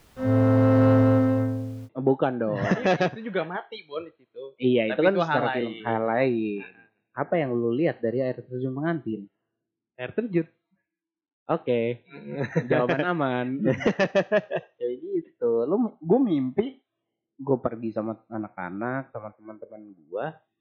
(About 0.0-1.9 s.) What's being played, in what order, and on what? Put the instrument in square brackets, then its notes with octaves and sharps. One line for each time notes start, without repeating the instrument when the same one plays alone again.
[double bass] A2 C4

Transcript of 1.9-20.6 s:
Oh, bukan dong. itu juga mati Bon di situ. iya, itu Tapi kan itu secara hal film hal lain. Apa yang lu lihat dari air terjun pengantin? Air terjun. Oke, jawaban aman. Kayak gitu. Lu gue mimpi gue pergi sama anak-anak sama teman-teman gue